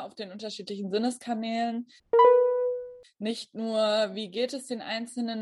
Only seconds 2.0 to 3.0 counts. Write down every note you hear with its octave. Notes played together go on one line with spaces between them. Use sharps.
A#4
B5
B4